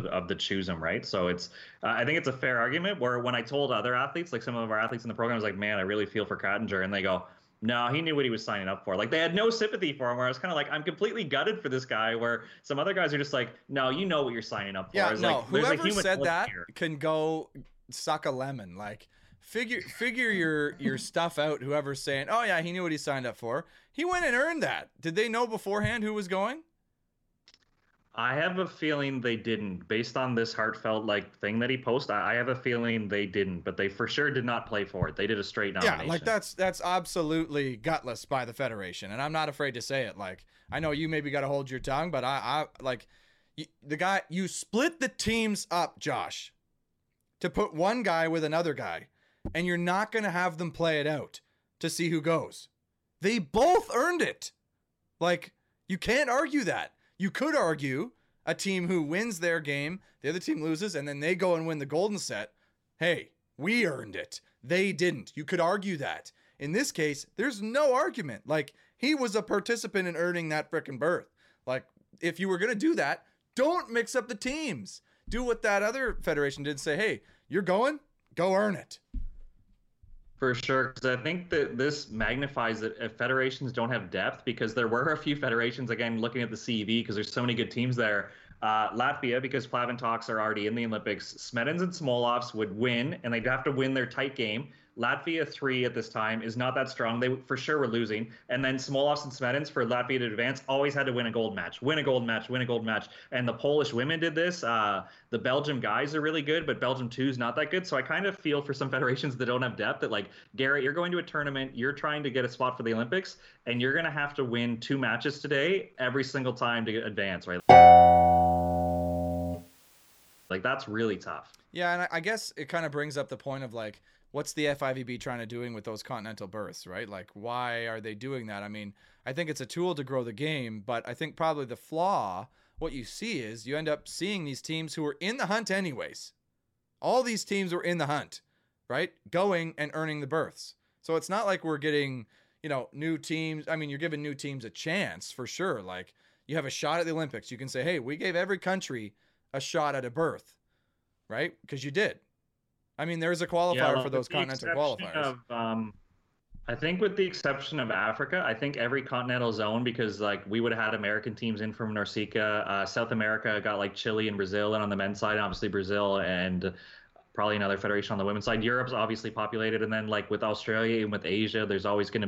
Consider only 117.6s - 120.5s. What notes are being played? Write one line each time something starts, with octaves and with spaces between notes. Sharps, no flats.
F2 F#5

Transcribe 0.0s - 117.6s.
of the choose him right so it's uh, i think it's a fair argument where when i told other athletes like some of our athletes in the program I was like man i really feel for Krattiger and they go No, he knew what he was signing up for. Like they had no sympathy for him. Where I was kind of like, I'm completely gutted for this guy. Where some other guys are just like, no, you know what you're signing up for. Yeah, no. like, whoever human said that here. can go suck a lemon. Like figure figure your your stuff out. Whoever's saying, oh yeah, he knew what he signed up for. He went and earned that. Did they know beforehand who was going? I have a feeling they didn't, based on this heartfelt like thing that he posted. I have a feeling they didn't, but they for sure did not play for it. They did a straight nomination. Yeah, like that's that's absolutely gutless by the federation, and I'm not afraid to say it. Like I know you maybe got to hold your tongue, but I, I like you, the guy. You split the teams up, Josh, to put one guy with another guy, and you're not going to have them play it out to see who goes. They both earned it. Like you can't argue that. You could argue a team who wins their game, the other team loses, and then they go and win the golden set. Hey, we earned it. They didn't. You could argue that. In this case, there's no argument. Like he was a participant in earning that frickin' berth. Like if you were gonna do that, don't mix up the teams. Do what that other federation did. Say, hey, you're going, go earn it. For sure, because I think that this magnifies that if federations don't have depth, because there were a few federations, again, looking at the CEV, because there's so many good teams there. Uh, Latvia, because Plaventoks are already in the Olympics, Smedins and Samoilovs would win, and they'd have to win their tight game. Latvia three at this time is not that strong. They for sure were losing, and then Samoilovs and Smedins for Latvia to advance always had to win a gold match, win a gold match, win a gold match. And the Polish women did this. Uh, the Belgium guys are really good, but Belgium two is not that good. So I kind of feel for some federations that don't have depth that like Garrett, you're going to a tournament, you're trying to get a spot for the Olympics, and you're going to have to win two matches today every single time to advance, right?